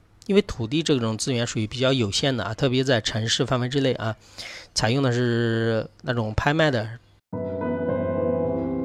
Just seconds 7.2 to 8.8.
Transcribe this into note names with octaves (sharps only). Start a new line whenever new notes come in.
F#2 B4
E3 B3 B4
F#2 C5
E3 B3
C2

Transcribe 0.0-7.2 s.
因为土地这种资源属于比较有限的啊，特别在城市范围之内啊，采用的是那种拍卖的、